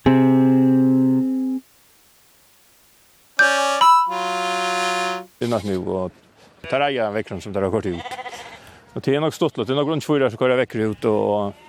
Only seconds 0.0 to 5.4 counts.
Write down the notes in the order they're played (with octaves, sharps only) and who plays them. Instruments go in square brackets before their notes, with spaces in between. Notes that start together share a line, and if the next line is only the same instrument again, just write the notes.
[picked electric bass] C3 [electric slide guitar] C4 G#4
[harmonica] C#4 D5 [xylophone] G6
[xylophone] B5 [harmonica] E6
[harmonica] F#3 F4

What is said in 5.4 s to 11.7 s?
innan nu och tar ägaren veckan som tar kort ut Och det är nog stort det är nog runt fyra så kör jag veckor ut och